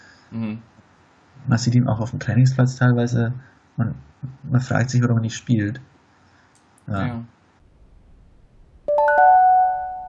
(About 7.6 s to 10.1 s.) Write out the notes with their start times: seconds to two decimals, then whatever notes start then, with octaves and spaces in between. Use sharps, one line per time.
8.88 D5
8.98 A5
9.08 F#6
9.18 F#5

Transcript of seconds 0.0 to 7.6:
Mhm. Man sieht ihn auch auf dem Trainingsplatz teilweise und man fragt sich, warum er nicht spielt. Ja. Ja.